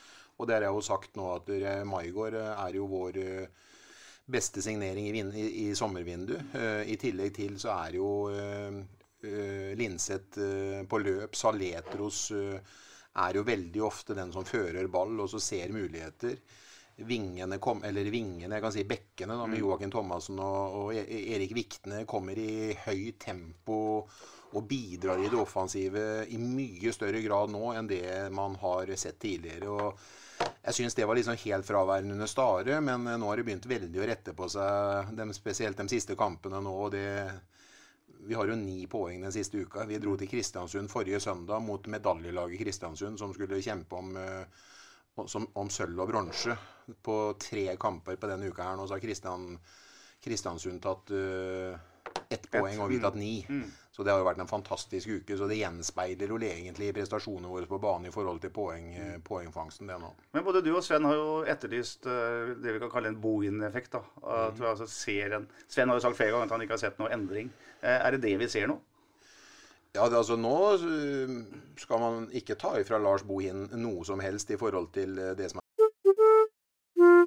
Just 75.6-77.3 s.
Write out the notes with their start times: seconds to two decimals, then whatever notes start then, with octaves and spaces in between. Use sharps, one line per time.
75.79 A4
76.05 G4
76.18 A4
76.97 F4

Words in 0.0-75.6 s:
Og det har jeg jo sagt nå at Maigård eh, er jo vår eh, beste signering i, i, i sommervinduet. Eh, I tillegg til så er jo Linseth på løp. Saletros er jo veldig ofte den som fører ball og så ser muligheter. Vingene, kom, eller vingene, jeg kan si bekkene, da, med Joakim Thomassen og, og E- Erik Viktne kommer i høyt tempo og bidrar i det offensive i mye større grad nå enn det man har sett tidligere. og Jeg syns det var liksom helt fraværende under Stare, men nå har det begynt veldig å rette på seg, dem, spesielt de siste kampene nå. og det vi har jo ni poeng den siste uka. Vi dro til Kristiansund forrige søndag mot medaljelaget Kristiansund, som skulle kjempe om, om, om sølv og bronse på tre kamper på denne uka. her Nå så har Kristian, Kristiansund tatt uh, ett poeng, og vi tatt ni. Mm. Så det har jo vært en fantastisk uke. Så det gjenspeiler jo egentlig prestasjonene våre på banen i forhold til poeng, mm. poengfangsten, det nå. Men både du og Sven har jo etterlyst uh, det vi kan kalle en Bohin-effekt. da. At mm. altså ser en, Sven har jo sagt flere ganger at han ikke har sett noe endring. Uh, er det det vi ser nå? Ja, det, altså Nå skal man ikke ta ifra Lars Bohin noe som helst i forhold til det som